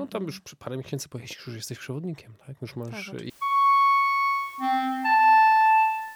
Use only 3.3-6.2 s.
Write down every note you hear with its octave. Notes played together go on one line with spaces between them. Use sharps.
C#6
C4
A5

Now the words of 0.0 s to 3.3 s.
No tam już parę miesięcy pojeździsz, już jesteś przewodnikiem, tak? Już możesz Tak, oczywiście.